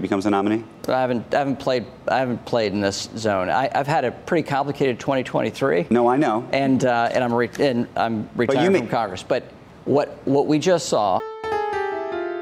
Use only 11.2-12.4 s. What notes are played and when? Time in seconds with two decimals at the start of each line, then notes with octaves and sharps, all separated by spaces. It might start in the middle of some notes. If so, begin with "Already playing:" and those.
Already playing: A4
11.44 A4
11.52 G#4
11.73 G4
11.92 E4
12.12 F4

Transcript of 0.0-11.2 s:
becomes the nominee? I haven't, I haven't played. I haven't played in this zone. I, have had a pretty complicated 2023. No, I know. And uh, and I'm re- and I'm retiring from Congress, but. What, what we just saw.